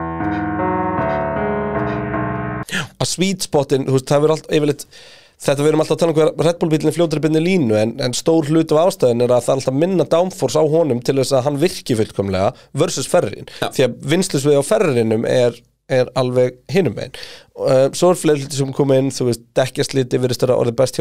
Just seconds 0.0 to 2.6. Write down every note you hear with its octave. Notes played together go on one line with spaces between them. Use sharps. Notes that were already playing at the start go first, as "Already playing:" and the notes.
Already playing: E2
G#2
F#3
D2
G#3
B1
B1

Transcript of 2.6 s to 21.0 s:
Já. að sweet spotin, þú veist, það verður allt yfirleitt þetta við erum alltaf að tala um hver Red Bull bílinn fljótur byrni línu en, en stór hlut af ástæðin er að það er alltaf minna downforce á honum til þess að hann virki fullkomlega versus ferrin því að vinslusvið á ferrinum er, er alveg hinum megin. Uh, svo er fleiri hluti sem kom inn þú veist, dekkjasliti virðist vera orðið best